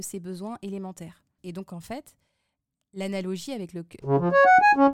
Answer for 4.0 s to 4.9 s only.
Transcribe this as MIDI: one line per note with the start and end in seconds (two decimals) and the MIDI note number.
4.05 4.16 49
4.18 4.28 53
4.32 4.44 73
4.45 4.58 78
4.62 4.72 80
4.76 4.87 61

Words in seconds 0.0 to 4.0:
ses besoins élémentaires. Et donc, en fait, l'analogie avec le,